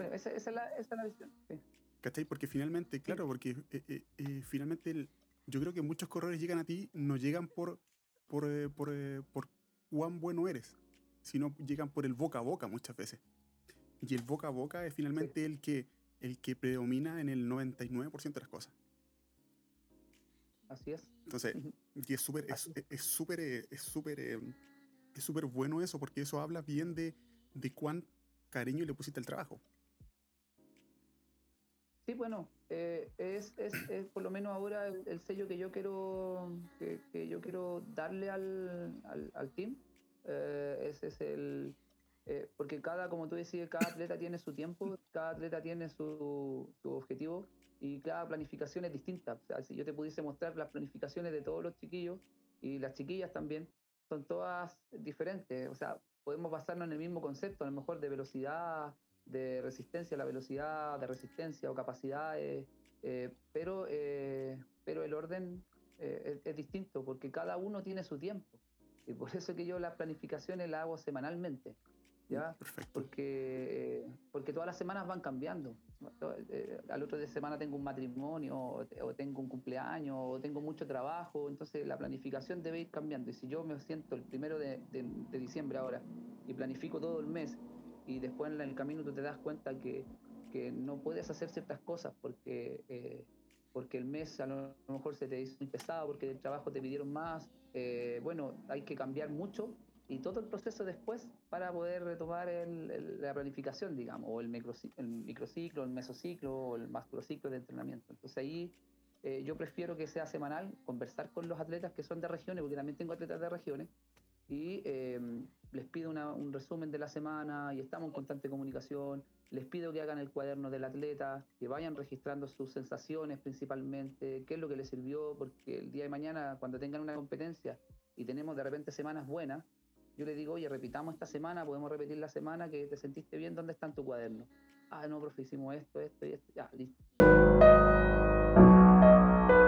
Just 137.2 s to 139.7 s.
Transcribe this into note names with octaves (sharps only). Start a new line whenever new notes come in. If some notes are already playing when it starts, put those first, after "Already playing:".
Already playing: G#1 G#2 D#3 F#3 B4
D#5
B1 B2 F#3
D#5
B4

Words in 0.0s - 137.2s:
esa, es la, esa, es la, visión, sí. ¿Cachai? Porque finalmente, claro, porque eh, eh, eh, finalmente yo creo que muchos corredores llegan a ti, no llegan por, por, por, por cuán bueno eres, sino llegan por el boca a boca muchas veces. Y el boca a boca es finalmente el, que, el que predomina en el 99% de las cosas. Así es. Entonces, y es súper es, es súper es súper es súper bueno eso porque eso habla bien de, de cuán cariño le pusiste al trabajo. Sí, bueno, eh, es, es, por lo menos ahora el, sello que yo quiero que, yo quiero darle al, al, team. Eh, ese es el eh, porque cada, como tú decías, cada atleta tiene su tiempo, cada atleta tiene su, su, objetivo y cada planificación es distinta. O sea, si yo te pudiese mostrar las planificaciones de todos los chiquillos y las chiquillas también, son todas diferentes. O sea, podemos basarnos en el mismo concepto, a lo mejor de velocidad, de resistencia, la velocidad de resistencia o capacidades, eh, pero, eh, pero el orden eh, es, distinto porque cada uno tiene su tiempo. Y por eso que yo las planificaciones las hago semanalmente. ¿Ya? Perfecto. Porque, porque todas las semanas van cambiando. al otro de semana tengo un matrimonio, o, tengo un cumpleaños, o tengo mucho trabajo, entonces la planificación debe ir cambiando. Y si yo me siento el primero de, de diciembre ahora y planifico todo el mes, y después en el camino tú te das cuenta que, que no puedes hacer ciertas cosas porque, eh, porque el mes a lo mejor se te hizo muy pesado, porque el trabajo te pidieron más. Eh, bueno, hay que cambiar mucho y todo el proceso después para poder retomar la planificación, digamos, o el, microciclo, el microciclo, el mesociclo o el macrociclo de entrenamiento. Entonces ahí eh, yo prefiero que sea semanal, conversar con los atletas que son de regiones, porque también tengo atletas de regiones, y eh, les pido un resumen de la semana y estamos en constante comunicación. Les pido que hagan el cuaderno del atleta, que vayan registrando sus sensaciones principalmente, qué es lo que les sirvió, porque el día de mañana, cuando tengan una competencia y tenemos de repente semanas buenas, yo les digo, oye, repitamos esta semana, podemos repetir la semana que te sentiste bien, ¿dónde está en tu cuaderno? Ah, no, profe, hicimos esto, esto y esto, ya, listo.